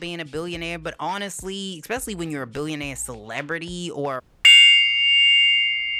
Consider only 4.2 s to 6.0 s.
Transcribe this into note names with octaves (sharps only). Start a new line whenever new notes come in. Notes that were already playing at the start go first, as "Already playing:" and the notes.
C7 C#7 F7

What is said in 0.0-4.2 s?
being a billionaire, but honestly, especially when you're a billionaire celebrity or